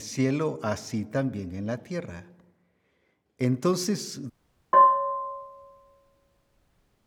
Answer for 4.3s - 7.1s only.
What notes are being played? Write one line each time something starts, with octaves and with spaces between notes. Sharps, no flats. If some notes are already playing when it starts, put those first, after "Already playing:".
C#5 D#5 C6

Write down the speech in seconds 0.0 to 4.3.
cielo, así también en la tierra. Entonces,